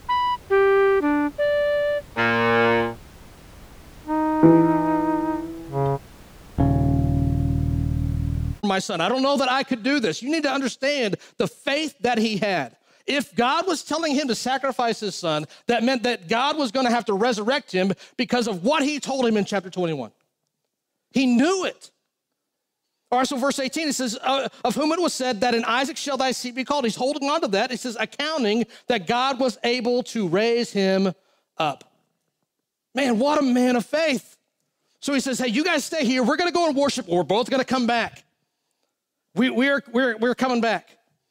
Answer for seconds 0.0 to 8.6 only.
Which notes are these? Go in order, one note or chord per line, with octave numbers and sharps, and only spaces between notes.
B5
G4
D4
D5
A#2
D#4
E3
C#3
D#1 C#3